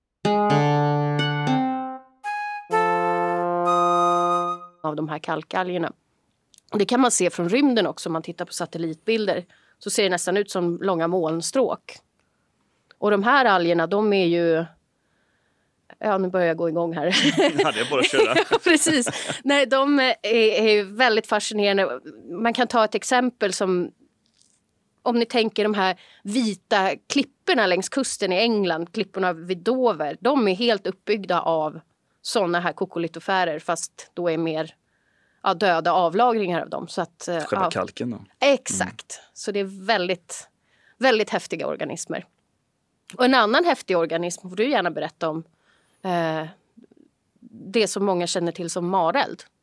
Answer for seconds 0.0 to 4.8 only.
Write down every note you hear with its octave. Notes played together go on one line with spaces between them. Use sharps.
G#3
D3
F#5
C4
G#5
F3 A4
D#6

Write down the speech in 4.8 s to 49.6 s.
av de här kalkalgerna. Det kan man se från rymden också om man tittar på satellitbilder. Så ser det nästan ut som långa molnstråk. Och de här algerna de är ju Ja, nu börjar jag gå igång här. Ja, det är bara att köra. Precis. Nej, de är, är, väldigt fascinerande. Man kan ta ett exempel som om ni tänker de här vita klipporna längs kusten i England, klipporna vid Dover. De är helt uppbyggda av såna här kokolitofärer fast då är mer ja, döda avlagringar av dem. Så att, eh, Själva ja, kalken då? Exakt. Mm. Så det är väldigt, väldigt häftiga organismer. Och en annan häftig organism får du gärna berätta om. Eh, det som många känner till som mareld.